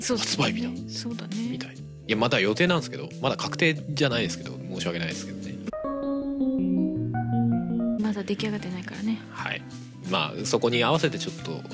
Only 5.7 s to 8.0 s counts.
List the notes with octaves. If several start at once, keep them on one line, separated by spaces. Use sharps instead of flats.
D#5
C#4 C#5
C#4
C#4
C4
F#3
D#4
A#2
A#2 F#5
A#3
F3 F5
A#3
D#5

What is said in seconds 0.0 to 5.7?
そう発売日だ。そうだね。みたいいやまだ予定なんですけどまだ確定じゃないですけど申し訳ないですけどね。